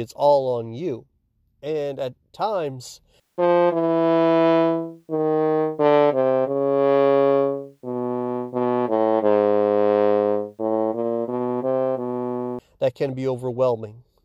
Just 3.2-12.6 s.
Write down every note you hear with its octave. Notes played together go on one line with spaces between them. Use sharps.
F3
E3
D#3
D3
C3
C#3
B2
B2
A2
G#2
A2
A#2
B2
C3
B2